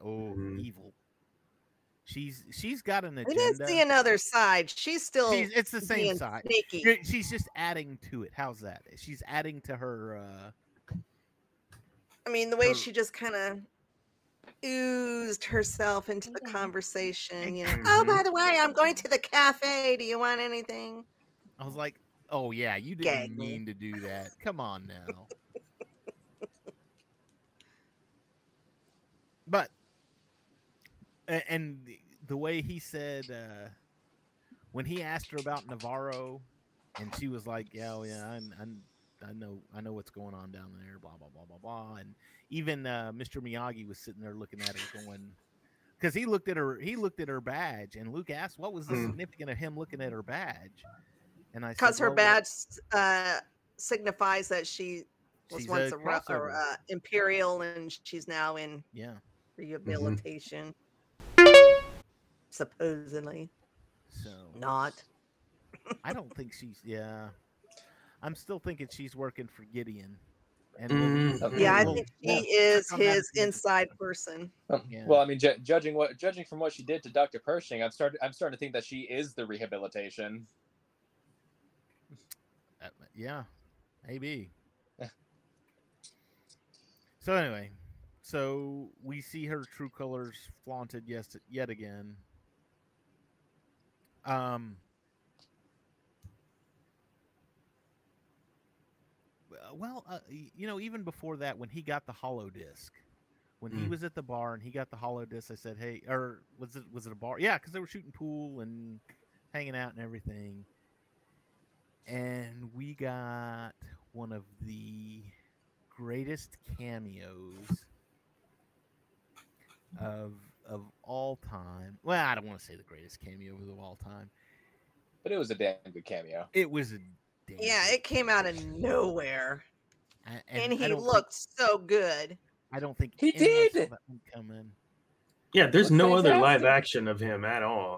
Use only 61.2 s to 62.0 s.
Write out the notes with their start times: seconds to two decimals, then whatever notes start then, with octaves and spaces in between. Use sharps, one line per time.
61.38 F4
61.46 D5
61.54 C#5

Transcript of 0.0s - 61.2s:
Oh, Mhm. evil. She's she's got an We agenda. didn't see another side. She's still She's, it's the same side. sneaky. She's just adding to it. How's that? She's adding to her. uh I mean, the way her- she just kind of oozed herself into the conversation. You know, oh, by the way, I'm going to the cafe. Do you want anything? I was like, oh yeah, you didn't Gag. mean to do that. Come on now. but a- and the- the way he said uh when he asked her about Navarro, and she was like, "Yeah, oh, yeah, I, I, I know, I know what's going on down there." Blah blah blah blah blah. And even uh, Mr. Miyagi was sitting there looking at her, going, because he looked at her, he looked at her badge, and Luke asked, "What was the Hmm. significance of him looking at her badge?" And I Because her "Well, badge uh, signifies that she was once a a, ru- or, crossover. uh, imperial, and she's now in yeah." rehabilitation.